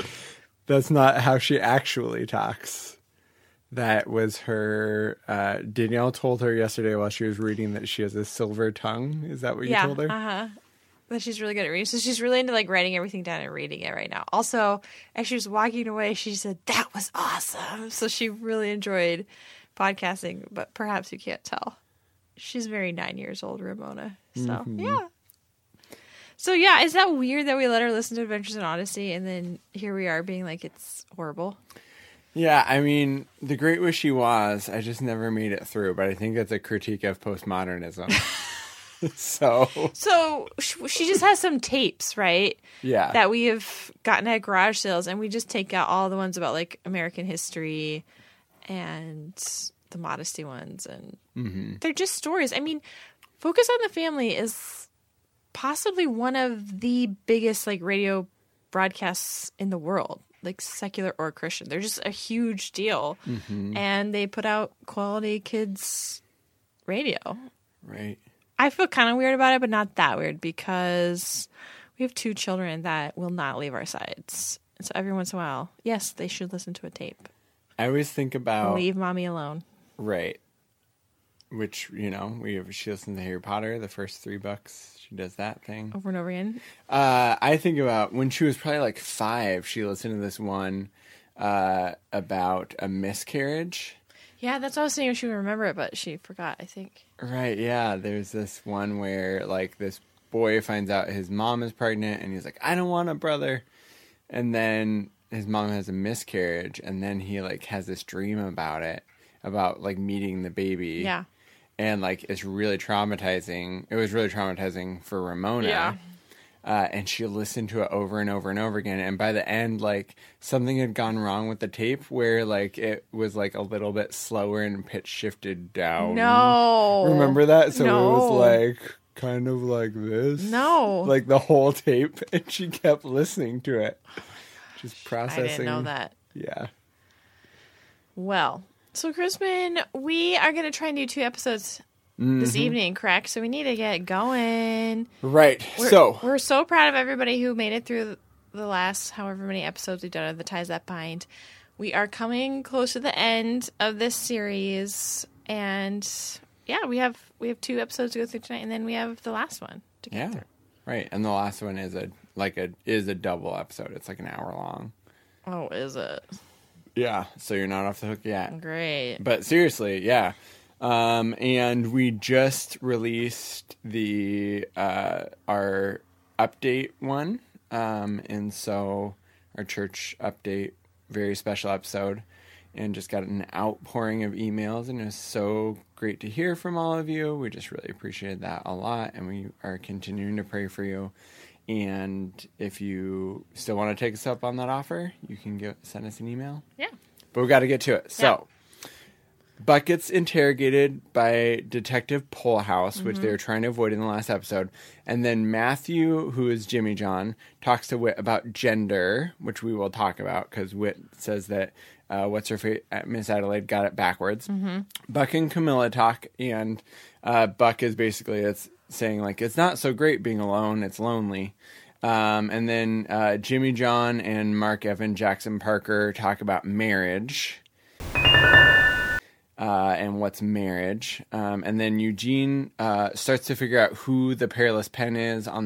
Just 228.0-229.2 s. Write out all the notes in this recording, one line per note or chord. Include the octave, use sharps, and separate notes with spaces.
D#7
F7
A6
F#6
A6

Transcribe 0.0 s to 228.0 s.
that's not how she actually talks. That was her. Uh, Danielle told her yesterday while she was reading that she has a silver tongue. Is that what you yeah. told her? Uh huh. That she's really good at reading. So she's really into like writing everything down and reading it right now. Also, as she was walking away, she said, That was awesome. So she really enjoyed podcasting, but perhaps you can't tell. She's very nine years old, Ramona. So, yeah. So, yeah, is that weird that we let her listen to Adventures in Odyssey and then here we are being like, it's horrible? Yeah, I mean, the Great Wishy Woz. I just never made it through, but I think that's a critique of postmodernism. so So she just has some tapes, right? yeah, that we have gotten at garage sales, and we just take out all the ones about like American history and the modesty ones, and mm-hmm. they're just stories. I mean, Focus on the Family is possibly one of the biggest like radio broadcasts in the world, like secular or Christian. They're just a huge deal, mm-hmm. and they put out quality kids radio. right. I feel kind of weird about it, but not that weird because we have two children that will not leave our sides. So every once in a while, yes, they should listen to a tape. I always think about Leave mommy alone. right, which you know we have. She listened to Harry Potter, the first three books. She does that thing. Over and over again. Uh, I think about when she was probably like five. She listened to this one uh, about a miscarriage. Yeah, that's what I was saying. She would remember it, but she forgot. I think. Right, yeah. There's this one where like this boy finds out his mom is pregnant and he's like, I don't want a brother. And then his mom has a miscarriage and then he like has this dream about it, about like meeting the baby. Yeah. And like it's really traumatizing. It was really traumatizing for Ramona. Yeah. Uh, and she listened to it over and over and over again. And by the end, like something had gone wrong with the tape where like it was like a little bit slower and pitch shifted down. No. Remember that? So it was like kind of like this. No. Like the whole tape. And she kept listening to it. Just I processing. didn't know that. Yeah. Well, so Crispin, we are going to try and do two episodes Mm-hmm. this evening, correct? So we need to get going. Right. We're, so we're so proud of everybody who made it through the last however many episodes we've done of the ties that bind. We are coming close to the end of this series, and yeah, we have we have two episodes to go through tonight, and then we have the last one to get yeah. through. Right. And the last one is a like a is a double episode. It's like an hour long. Oh, is it Yeah. So you're not off the hook yet. great? But seriously, yeah. Um, and we just released the uh, our update one, um, and so our church update, very special episode, and just got an outpouring of emails, and it was so great to hear from all of you. We just really appreciated that a lot, and we are continuing to pray for you. And if you still want to take us up on that offer, you can get, send us an email. Yeah. But we've got to get to it. So, Buck gets interrogated by Detective Polehouse, which they were trying to avoid in the last episode. And then Matthew, who is Jimmy John, talks to Whit about gender, which we will talk about because Whit says that uh, what's her face, Miss Adelaide got it backwards. Buck and Camilla talk, and uh, Buck is basically it's saying like it's not so great being alone; it's lonely. Um, and then uh, Jimmy John and Mark Evan Jackson Parker talk about marriage